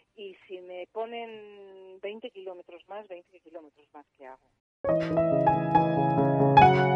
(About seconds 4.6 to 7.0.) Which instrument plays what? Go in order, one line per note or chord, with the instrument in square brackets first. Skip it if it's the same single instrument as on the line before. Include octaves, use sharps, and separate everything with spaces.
[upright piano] C#5
E3 D#5
E3
E5
C#3
G#5
E3
E3 G#5
C#3
C#3
C#3
G#5
F#3 F#5